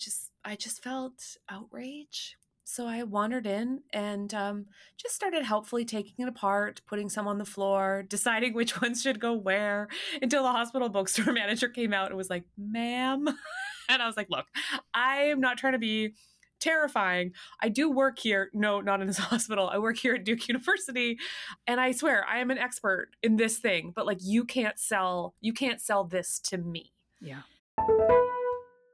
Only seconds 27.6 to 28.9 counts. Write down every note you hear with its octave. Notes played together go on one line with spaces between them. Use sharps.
A5
A4
E5
B4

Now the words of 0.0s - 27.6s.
just, I just felt outrage. So I wandered in and um, just started helpfully taking it apart, putting some on the floor, deciding which ones should go where until the hospital bookstore manager came out and was like, ma'am. and I was like, look, I'm not trying to be terrifying. I do work here. No, not in this hospital. I work here at Duke University, and I swear I am an expert in this thing. But like, you can't sell. You can't sell this to me. Yeah.